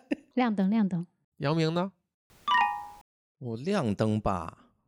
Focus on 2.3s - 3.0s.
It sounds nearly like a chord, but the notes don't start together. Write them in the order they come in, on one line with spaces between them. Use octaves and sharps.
D6 B5 A#6 A#5 G#5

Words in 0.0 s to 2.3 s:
亮灯，亮灯。杨明呢？